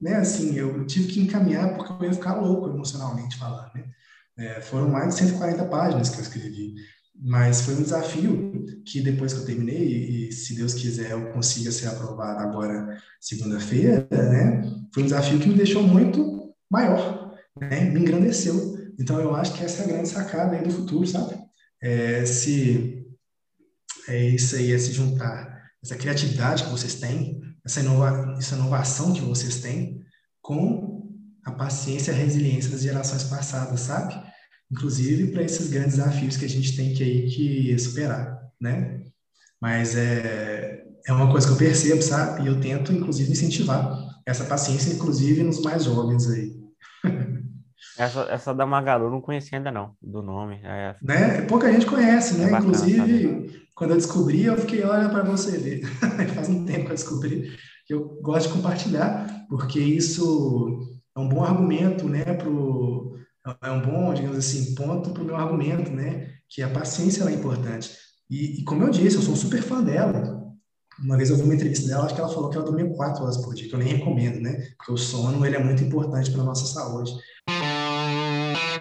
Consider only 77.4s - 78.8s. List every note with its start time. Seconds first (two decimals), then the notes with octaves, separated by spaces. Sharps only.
77.48 F3
77.62 D3
78.54 E3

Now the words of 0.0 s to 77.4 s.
né, assim, eu tive que encaminhar porque eu ia ficar louco emocionalmente falando, né? É, foram mais de 140 páginas que eu escrevi, mas foi um desafio que depois que eu terminei, e, e se Deus quiser eu consiga ser aprovado agora segunda-feira, né? Foi um desafio que me deixou muito maior, né? Me engrandeceu. Então eu acho que essa é a grande sacada aí do futuro, sabe? É, se é isso aí, é se juntar essa criatividade que vocês têm, essa, inova essa inovação que vocês têm, com a paciência e a resiliência das gerações passadas, sabe? Inclusive para esses grandes desafios que a gente tem que, aí, que superar, né? Mas é, é uma coisa que eu percebo, sabe? E eu tento, inclusive, incentivar essa paciência, inclusive nos mais jovens aí. Essa, essa da Magalu eu não conhecia ainda não, do nome. É, Né? Pouca gente conhece, é né? bacana saber. Inclusive, quando eu descobri, eu fiquei, olha para você ver. Faz um tempo que eu descobri que eu gosto de compartilhar, porque isso é um bom argumento, né, pro, é um bom, digamos assim, ponto para o meu argumento, né, que a paciência é importante. E, e como eu disse, eu sou super fã dela. Uma vez eu vi uma entrevista dela, acho que ela falou que ela dormia quatro horas por dia, que eu nem recomendo, né, porque o sono ele é muito importante para a nossa saúde,